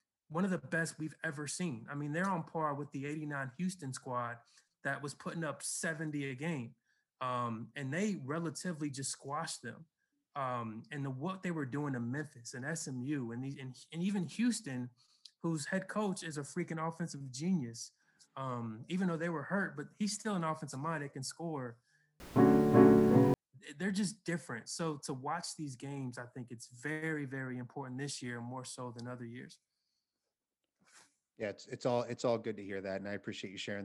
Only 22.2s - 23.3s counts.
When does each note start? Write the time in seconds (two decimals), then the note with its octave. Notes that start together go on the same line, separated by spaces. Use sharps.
22.36 D3 F#3 A3 C#4 F#4
22.73 D3 F#3 A3 C#4 F#4
23.11 C#3 F#3 B3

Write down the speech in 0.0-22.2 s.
one of the best we've ever seen. I mean, they're on par with the 89 Houston squad that was putting up 70 a game. Um, and they relatively just squashed them um, and the what they were doing to Memphis and SMU and, these, and, and even Houston, whose head coach is a freaking offensive genius. Um, even though they were hurt, but he's still an offensive mind that can score.